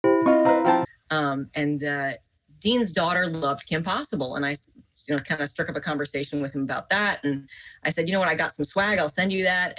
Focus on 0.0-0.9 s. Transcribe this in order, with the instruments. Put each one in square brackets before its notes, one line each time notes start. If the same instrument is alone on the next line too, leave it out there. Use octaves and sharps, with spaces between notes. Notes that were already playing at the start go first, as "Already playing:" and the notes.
[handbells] E4 [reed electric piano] G4 C5
[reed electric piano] C4 [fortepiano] F4 C#6 [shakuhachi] D#5
[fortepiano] C4 B4 [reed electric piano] F5 A#5
[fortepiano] F3 C4 A5 [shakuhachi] G5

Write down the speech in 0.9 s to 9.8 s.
Um, and uh, Dean's daughter loved Kim Possible, and I, you know, kind of struck up a conversation with him about that. And I said, you know what, I got some swag. I'll send you that.